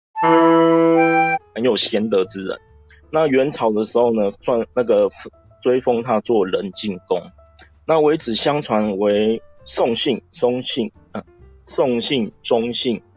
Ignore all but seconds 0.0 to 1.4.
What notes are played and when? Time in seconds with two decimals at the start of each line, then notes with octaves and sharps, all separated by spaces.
0.16 A5
0.23 E3 B5
0.96 G5